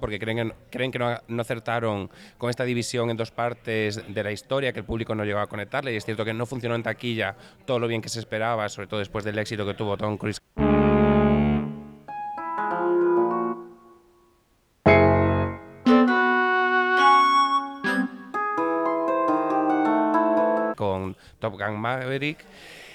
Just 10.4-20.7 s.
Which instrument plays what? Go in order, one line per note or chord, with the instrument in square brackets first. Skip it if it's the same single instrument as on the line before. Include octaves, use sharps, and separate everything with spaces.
[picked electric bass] D2 [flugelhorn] G#3
[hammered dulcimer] G#5
E4
G#3
F3
B4
A#2
F#4
[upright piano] F#1 E4 G#4 G#5 C7 C#7
[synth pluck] B3 [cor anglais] C4 [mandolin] D#4 A4 D5
[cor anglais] F#4 [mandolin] B4
[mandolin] C#4 G#5 F#6 [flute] C#6
[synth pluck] G3 B3 C4 [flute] G#6
[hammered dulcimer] G#4
E3
C6
C5
D#3
G4
F#5
A3
E4
E3
E5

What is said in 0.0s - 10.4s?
porque creen que, creen que no, no, acertaron con esta división en dos partes de la historia, que el público no llegó a conectarle, y es cierto que no funcionó en taquilla todo lo bien que se esperaba, sobre todo después del éxito que tuvo Tom Cruise